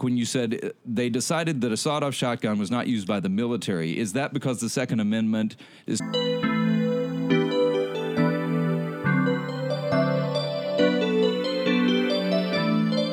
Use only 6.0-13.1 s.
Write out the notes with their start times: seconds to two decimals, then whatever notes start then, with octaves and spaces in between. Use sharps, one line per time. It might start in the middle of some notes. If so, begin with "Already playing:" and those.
Already playing: E3 A3 C4
6.14 B4
6.43 E3 A3 C4
7.30 E3 B3 D4 G4
7.51 B4
7.74 G4
7.95 A4
8.17 E3 B3 D4 D5
9.04 D3 F#3 C4
9.26 B4
9.49 C5
9.70 D5
9.92 D3 F#3 C4 E5
10.35 D5
10.78 F#3 B3 D4 B4
11.01 A4
11.23 B4
11.44 C5
11.66 F#3 B3 D4 A4
11.88 G4
12.10 D5
12.32 E5
12.53 E3 A3 D4 D5
12.92 C5
12.97 D5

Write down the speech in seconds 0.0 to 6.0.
when you said uh, they decided that a sawed-off shotgun was not used by the military, is that because the Second Amendment is